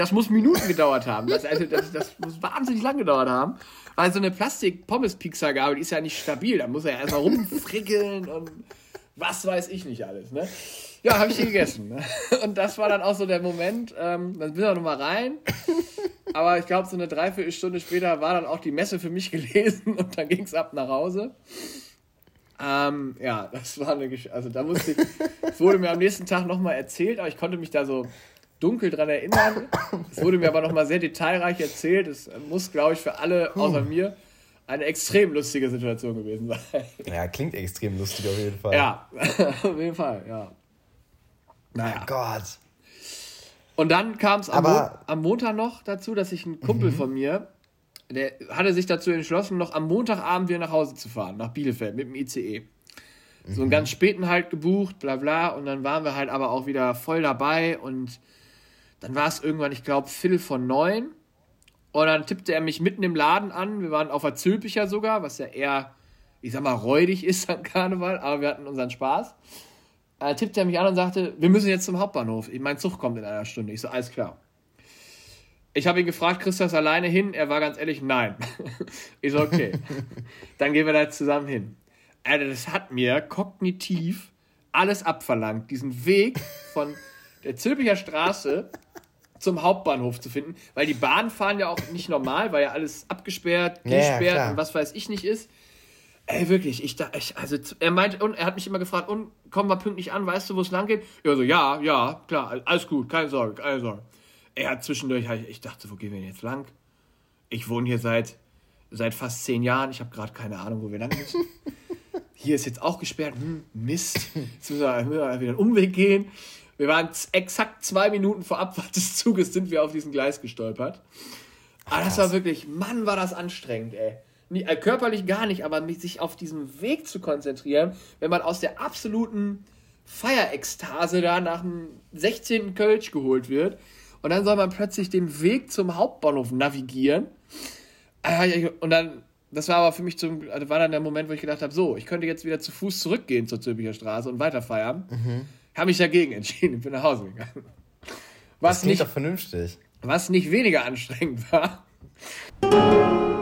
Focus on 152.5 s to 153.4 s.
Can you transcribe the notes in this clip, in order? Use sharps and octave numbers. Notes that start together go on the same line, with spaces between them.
G4
D3 F#3 A3 G#4
F4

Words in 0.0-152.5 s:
Das muss Minuten gedauert haben. Das, also, das, das muss wahnsinnig lang gedauert haben. Weil so eine Plastik-Pommes-Pizza-Gabel, die ist ja nicht stabil. Da muss er ja erstmal rumfrickeln und was weiß ich nicht alles, ne? Ja, habe ich gegessen. Ne? Und das war dann auch so der Moment. Ähm, dann sind wir nochmal rein. Aber ich glaube, so eine Dreiviertelstunde später war dann auch die Messe für mich gelesen und dann ging es ab nach Hause. Ähm, ja, das war eine Geschichte. Also da musste ich. Es wurde mir am nächsten Tag nochmal erzählt, aber ich konnte mich da so dunkel dran erinnern. Es wurde mir aber nochmal sehr detailreich erzählt. Es muss, glaube ich, für alle außer mir eine extrem lustige Situation gewesen sein. Ja, klingt extrem lustig auf jeden Fall. Ja, auf jeden Fall, ja. Naja. Oh Gott. Und dann kam es am, Mo am, Montag noch dazu, dass ich ein Kumpel mhm. von mir, der hatte sich dazu entschlossen, noch am Montagabend wieder nach Hause zu fahren, nach Bielefeld mit dem ICE. So einen mhm. ganz späten halt gebucht, bla bla. Und dann waren wir halt aber auch wieder voll dabei. Und dann war es irgendwann, ich glaube, Viertel von neun. Und dann tippte er mich mitten im Laden an. Wir waren auf der Zülpicher sogar, was ja eher, ich sag mal, räudig ist am Karneval, aber wir hatten unseren Spaß äh, tippte er mich an und sagte, wir müssen jetzt zum Hauptbahnhof. Mein Zug kommt in einer Stunde. Ich so, alles klar. Ich habe ihn gefragt, kriegst du das alleine hin? Er war ganz ehrlich, nein. ich so, okay. Dann gehen wir da jetzt zusammen hin. Alter, das hat mir kognitiv alles abverlangt, diesen Weg von der Zülpicher Straße zum Hauptbahnhof zu finden, weil die Bahnen fahren ja auch nicht normal, weil ja alles abgesperrt, gesperrt ja, und was weiß ich nicht ist. Ey, wirklich, ich da, ich, also, er meinte, und er hat mich immer gefragt, und kommen wir pünktlich an, weißt du, wo es lang geht? Ja, so, ja, ja, klar, alles gut, keine Sorge, keine Sorge. Er hat zwischendurch, ich dachte, wo gehen wir denn jetzt lang? Ich wohne hier seit, seit fast zehn Jahren, ich habe gerade keine Ahnung, wo wir lang müssen. hier ist jetzt auch gesperrt, hm, Mist, jetzt müssen wir, wieder einen Umweg gehen. Wir waren exakt zwei Minuten vor Abfahrt des Zuges, sind wir auf diesen Gleis gestolpert. Aber das war wirklich, Mann, war das anstrengend, ey. Äh, körperlich gar nicht, aber sich auf diesen Weg zu konzentrieren, wenn man aus der absoluten Feierekstase da nach dem 16. Kölsch geholt wird und dann soll man plötzlich den Weg zum Hauptbahnhof navigieren. Äh, und dann, das war aber für mich zum, also war dann der Moment, wo ich gedacht habe, so, ich könnte jetzt wieder zu Fuß zurückgehen zur Zülpicher Straße und weiter feiern. Mhm. Habe mich dagegen entschieden, bin nach Hause gegangen. Was das nicht, doch vernünftig. Was nicht weniger anstrengend war,